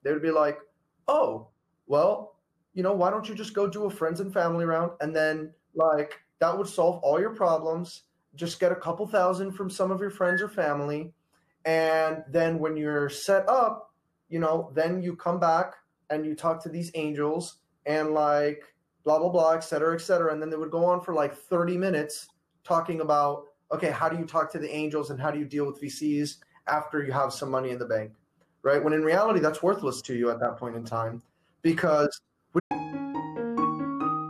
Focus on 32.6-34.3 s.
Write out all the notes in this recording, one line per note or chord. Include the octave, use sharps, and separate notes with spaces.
D#3 G#5
C#4
D#3 A#5
A#3
D#3 C#6
C#4
D#3 D#6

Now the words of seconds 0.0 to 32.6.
They would be like, oh, well, you know, why don't you just go do a friends and family round and then like that would solve all your problems. Just get a couple thousand from some of your friends or family. And then when you're set up, you know, then you come back and you talk to these angels and like blah, blah, blah, et cetera, et cetera. And then they would go on for like 30 minutes talking about, okay, how do you talk to the angels and how do you deal with VCs after you have some money in the bank? Right. When in reality, that's worthless to you at that point in time because we